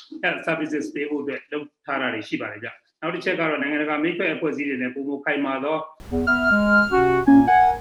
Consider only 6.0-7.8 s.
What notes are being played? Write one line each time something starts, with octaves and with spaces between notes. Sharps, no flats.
E2
B3 E5 F6
G#3
C3 C#4 F#4
A#2 A#3 C#4 G#5
A#4 F#5 G#5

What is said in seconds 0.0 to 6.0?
health services ပေးဖို့အတွက်လုပ်ထားတာတွေရှိပါတယ်ဗျ နောက်တစ်ချက်ကတော့နိုင်ငံတကာမိတ်ဖက်အဖွဲ့အစည်းတွေနဲ့ပုံမခိုင်မာသော